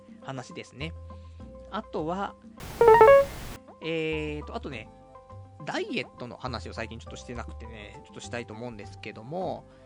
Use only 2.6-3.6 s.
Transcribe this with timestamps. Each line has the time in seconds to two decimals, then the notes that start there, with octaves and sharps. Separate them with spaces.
2.81 A#4
2.88 A4
2.94 A#5
3.01 A4
3.08 C#5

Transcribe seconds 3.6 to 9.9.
えーと、あとね、ダイエットの話を最近ちょっとしてなくてね、ちょっとしたいと思うんですけども、